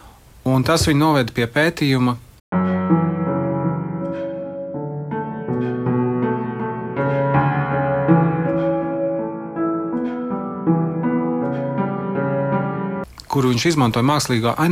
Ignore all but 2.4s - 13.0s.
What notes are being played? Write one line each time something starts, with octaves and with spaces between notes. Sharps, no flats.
F#2
E3
C#3
E3
C#4
C#4
D3
A3
B2
B2
A3
A3
C#3
D2
C#3
E3
C#4
C#4
A3
E4
B3
G3
E3
B3
C#3
G3
C#3
G3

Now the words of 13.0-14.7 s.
kuru viņš izmantoja mākslīgā